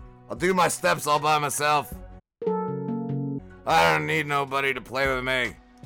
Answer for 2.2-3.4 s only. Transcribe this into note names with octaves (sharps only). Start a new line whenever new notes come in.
A#4
F#3 A4
C#3
A#3
C#3